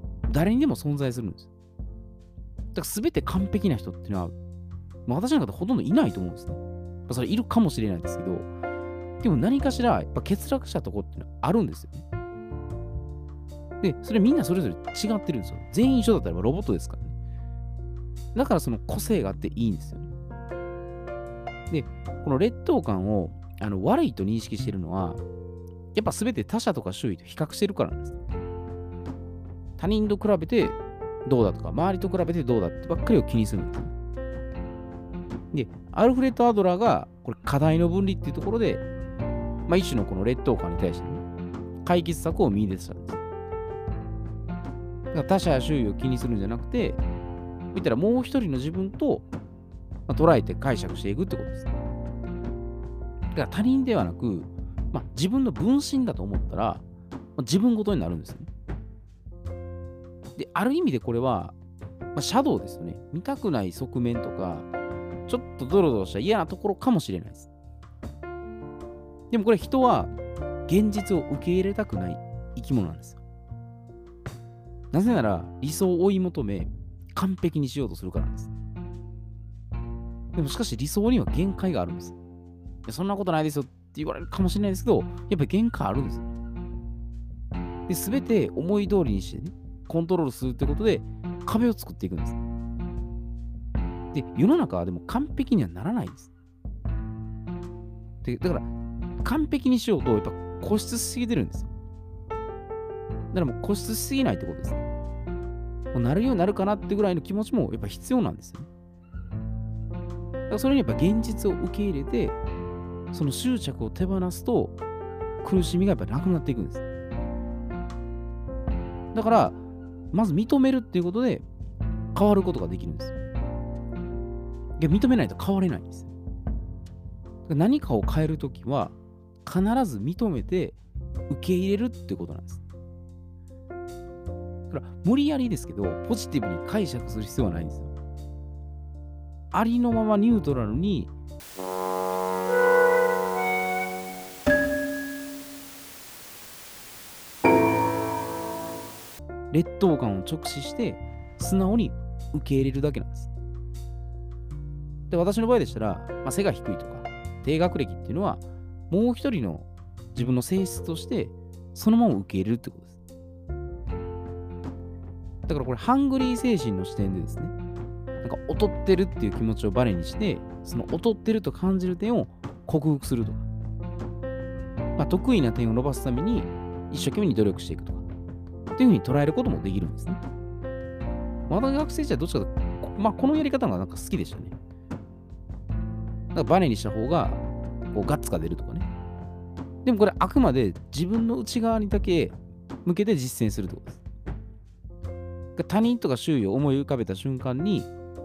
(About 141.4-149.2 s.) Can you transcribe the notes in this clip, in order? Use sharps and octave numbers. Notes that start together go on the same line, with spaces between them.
F#2
B4
F#5
C#4 D5 G#6
A1 F2 E4 A4 A#5 D7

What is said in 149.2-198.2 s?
劣等感を直視して、素直に受け入れるだけなんです。で、私の場合でしたら、まあ、背が低いとか、低学歴っていうのは、もう一人の自分の性質として、そのまま受け入れるってことです。だからこれ、ハングリー精神の視点でですね、なんか劣ってるっていう気持ちをバネにして、その劣ってると感じる点を克服するとか。まあ、得意な点を伸ばすために一生懸命に努力していくとか、っていうふうに捉えることもできるんですね。私学生時代どっちかとまあ、このやり方がなんか好きでしたね。だからバネにした方がこうガッツが出るとかね。でもこれあくまで自分の内側にだけ向けて実践するってことです。他人とか周囲を思い浮かべた瞬間に